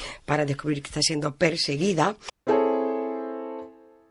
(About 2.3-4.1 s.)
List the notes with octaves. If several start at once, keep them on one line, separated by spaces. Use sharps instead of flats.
C4 E4 G#4 A4 C5 C#5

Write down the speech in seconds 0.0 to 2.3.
para descubrir que está siendo perseguida